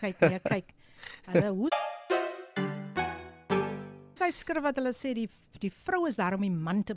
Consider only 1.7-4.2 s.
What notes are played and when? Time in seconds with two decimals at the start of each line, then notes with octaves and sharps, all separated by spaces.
1.72 D5 D#5 F5 G#5 A5
2.10 F4 F#4 C5 D#5 E5 F#5
2.56 D3 G3 F#6 A6 C7
2.96 E2 F#4 F#5 G#5 C#7
3.50 G1 G3 G4 A4 G#5 D7